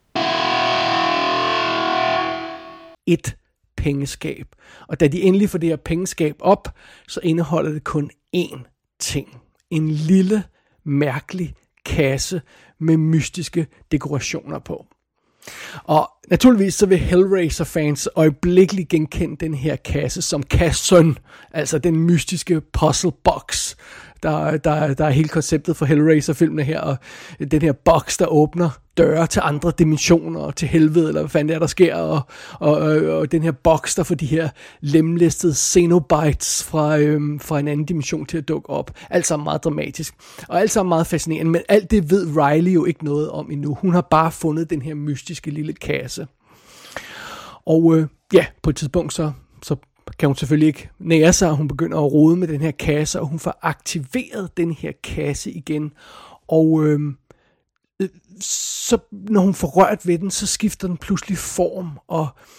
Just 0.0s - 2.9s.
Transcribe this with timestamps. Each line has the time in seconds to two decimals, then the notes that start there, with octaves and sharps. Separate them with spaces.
0.16 E4 F#4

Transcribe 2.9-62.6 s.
ét pengeskab. Og da de endelig får det her pengeskab op, så indeholder det kun én ting. En lille, mærkelig kasse med mystiske dekorationer på. Og naturligvis så vil Hellraiser-fans øjeblikkeligt genkende den her kasse som kassen, altså den mystiske puzzle box, der, der, der er hele konceptet for Hellraiser-filmene her, og den her boks, der åbner døre til andre dimensioner, og til helvede, eller hvad fanden det er, der sker, og, og, og, og den her boks, der får de her lemlistede Xenobites fra, øhm, fra en anden dimension til at dukke op. Alt sammen meget dramatisk, og alt sammen meget fascinerende, men alt det ved Riley jo ikke noget om endnu. Hun har bare fundet den her mystiske lille kasse. Og øh, ja, på et tidspunkt så, så kan hun selvfølgelig ikke nære sig, og hun begynder at rode med den her kasse, og hun får aktiveret den her kasse igen. Og øhm, øh, så når hun får rørt ved den, så skifter den pludselig form, og